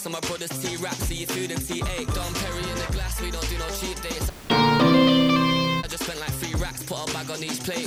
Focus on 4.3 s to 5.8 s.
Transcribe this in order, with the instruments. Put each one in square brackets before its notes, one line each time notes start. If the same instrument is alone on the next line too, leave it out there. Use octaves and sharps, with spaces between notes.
[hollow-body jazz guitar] A#2 D3 [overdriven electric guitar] A#4
[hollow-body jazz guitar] C3 E3 [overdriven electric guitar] D5
[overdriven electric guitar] C5
D5
D5
C5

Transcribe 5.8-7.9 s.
I just spent like three racks, put a bag on each plate.